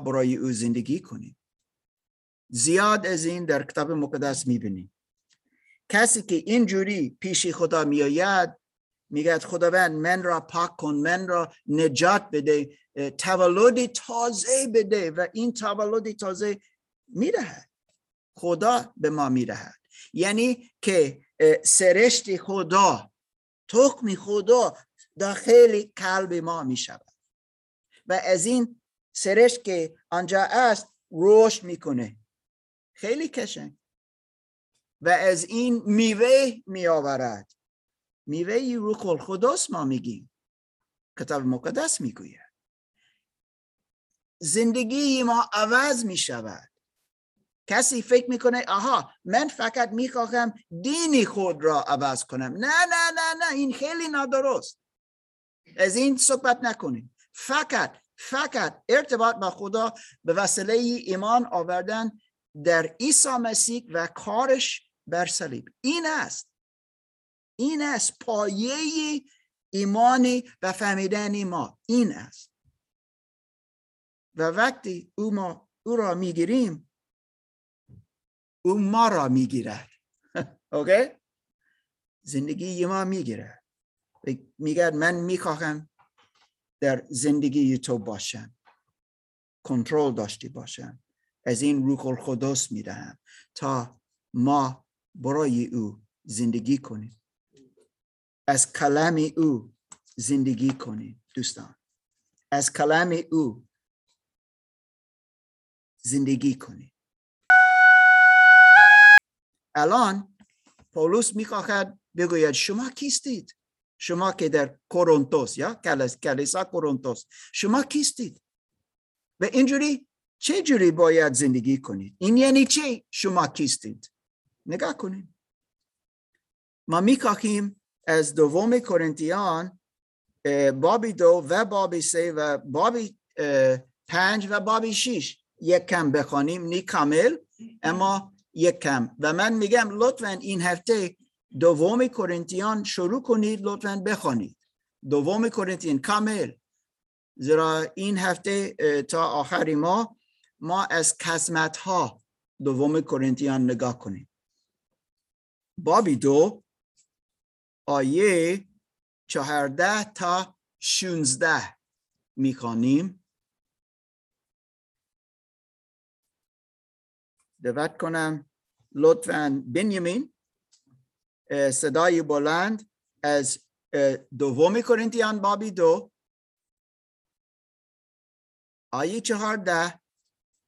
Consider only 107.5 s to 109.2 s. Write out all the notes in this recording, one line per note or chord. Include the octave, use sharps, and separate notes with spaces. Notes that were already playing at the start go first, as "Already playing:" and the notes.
Already playing: F#5
G#5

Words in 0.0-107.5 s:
برای او زندگی کنیم. زیاد از این در کتاب مقدس می‌بینیم. کسی که اینجوری پیش خدا میآید میگه خداوند من را پاک کن من را نجات بده تولد تازه بده و این تولد تازه می‌دهد خدا به ما می‌دهد یعنی که سرشت خدا تخم خدا داخل قلب ما می شود و از این سرشت که آنجا است رشد می‌کنه. خیلی کشنگ. و از این میوه می آورد میوه روح القدس ما میگیم. کتاب مقدس می‌گوید. زندگی ما عوض می شود کسی فکر می‌کنه آها من فقط می‌خواهم دینی خود را عوض کنم. نه نه نه نه این خیلی نادرست. از این صحبت نکنیم. فقط فقط ارتباط با خدا به وسیله ایمان آوردن در عیسی مسیح و کارش بر صلیب. این است. این است پایه ایمانی و فهمیدن ما. این است. و وقتی او, ما او را می‌گیریم او ما را می‌گیرد. اوکی؟ زندگی ما می‌گیرد. میگه من می‌خواهم در زندگی تو باشم. کنترل داشتی باشم. از این روح القدس می‌دهم تا ما برای او زندگی کنیم. از کلام او زندگی کنیم دوستان. از کلام او زندگی کنیم